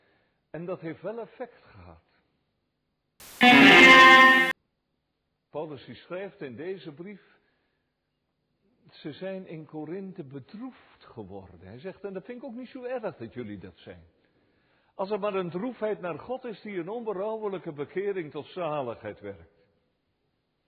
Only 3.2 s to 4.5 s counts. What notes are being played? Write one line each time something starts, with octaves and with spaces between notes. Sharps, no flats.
B3
C#3
G3
F3
C4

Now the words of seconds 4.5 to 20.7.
Paulus die schrijft in deze brief. Ze zijn in Korinthe bedroefd geworden. Hij zegt, en dat vind ik ook niet zo erg dat jullie dat zijn. Als er maar een droefheid naar God is die een onberouwelijke bekering tot zaligheid werkt.